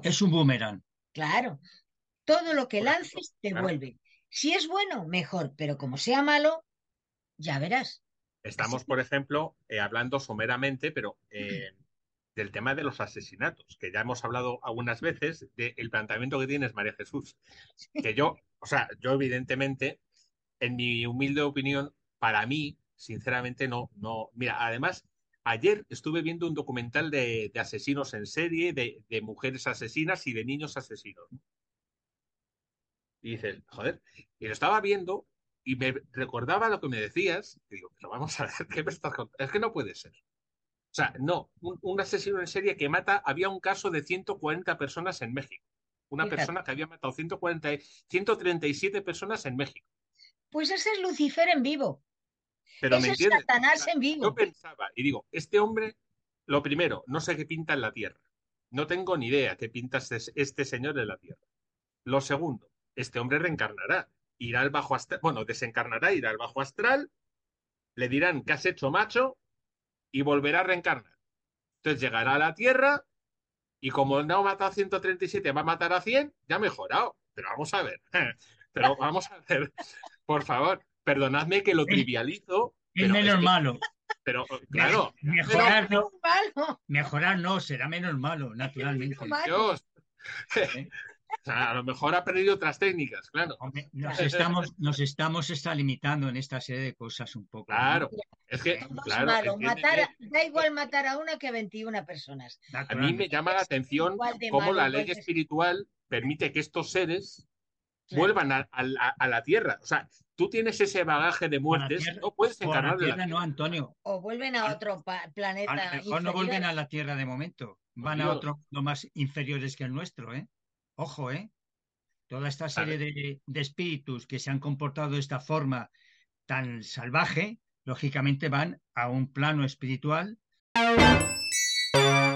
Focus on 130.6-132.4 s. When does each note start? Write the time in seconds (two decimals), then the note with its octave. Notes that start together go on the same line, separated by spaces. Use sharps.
130.76 A#3
130.97 G#1 E2 D4 C5
131.20 E7
131.52 B6 C#7
131.94 C#3 D6